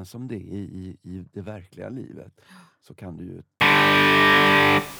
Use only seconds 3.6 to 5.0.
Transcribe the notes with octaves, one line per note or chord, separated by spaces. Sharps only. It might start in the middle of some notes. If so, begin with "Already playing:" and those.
D3 G3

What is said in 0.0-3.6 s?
som det är i, i det verkliga livet så kan du ju